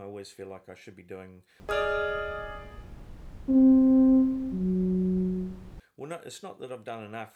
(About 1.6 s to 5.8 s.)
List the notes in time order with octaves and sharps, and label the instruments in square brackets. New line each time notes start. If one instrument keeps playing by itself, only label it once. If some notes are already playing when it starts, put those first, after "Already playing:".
[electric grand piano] G#4 D5 [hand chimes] D#5 D#6 F6
[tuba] C4
F#3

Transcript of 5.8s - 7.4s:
Well, no, it's not that I've done enough.